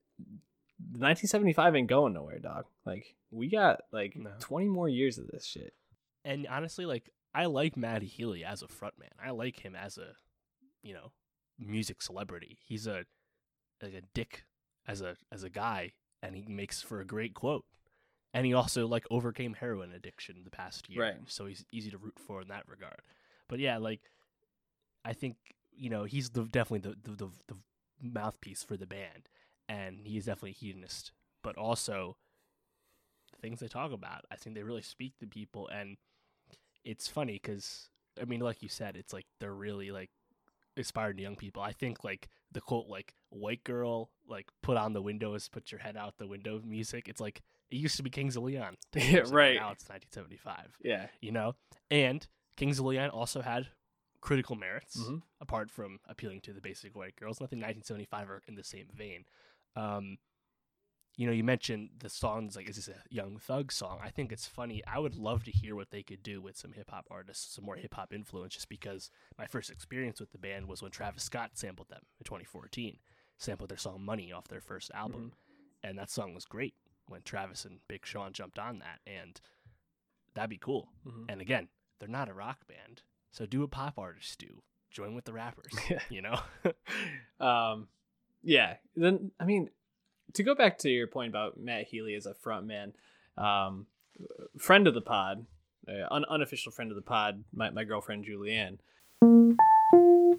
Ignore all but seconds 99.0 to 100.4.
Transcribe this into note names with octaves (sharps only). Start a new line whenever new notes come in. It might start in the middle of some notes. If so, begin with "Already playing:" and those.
A#3
A5
F4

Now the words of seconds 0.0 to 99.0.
1975 ain't going nowhere, dog. Like we got like No. 20 more years of this shit. And honestly, like I like Matty Healy as a frontman. I like him as a, you know, music celebrity. He's a like a dick as a as a guy, and he makes for a great quote. And he also like overcame heroin addiction the past year, Right. so he's easy to root for in that regard. But yeah, like I think you know he's the definitely the the, the, the mouthpiece for the band, and he's definitely a hedonist. But also, the things they talk about, I think they really speak to people, and it's funny because I mean, like you said, it's like they're really like inspired young people. I think like the quote like "white girl" like put on the windows, put your head out the window music. It's like it used to be Kings of Leon, 10 Yeah, right. Now it's 1975, Yeah. you know. And Kings of Leon also had critical merits Mhm. apart from appealing to the basic white girls. Nothing 1975 are in the same vein. Um, you know, you mentioned the songs like, is this a Young Thug song? I think it's funny. I would love to hear what they could do with some hip hop artists, some more hip hop influence, just because my first experience with the band was when Travis Scott sampled them in 2014, sampled their song Money off their first album. And that song was great when Travis and Big Sean jumped on that. And that'd be cool. Mhm. And again, they're not a rock band. So do what pop artists do. Join with the rappers. You know? Um, yeah. Then I mean, to go back to your point about Matt Healy as a front man, um, friend of the pod, uh, un- unofficial friend of the pod, my, my girlfriend Julianne.